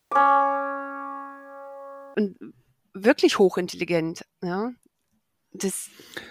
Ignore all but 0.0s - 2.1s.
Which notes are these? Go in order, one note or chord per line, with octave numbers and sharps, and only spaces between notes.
C#4 D6